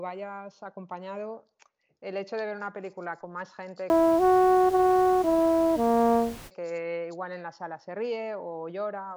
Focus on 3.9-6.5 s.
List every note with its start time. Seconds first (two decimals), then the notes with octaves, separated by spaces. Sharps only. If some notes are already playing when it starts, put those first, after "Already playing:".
Already playing: E4
4.19 F#4
4.71 F#4
5.24 E4
5.76 A#3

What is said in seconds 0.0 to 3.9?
vayas acompañado, el hecho de ver una película con más gente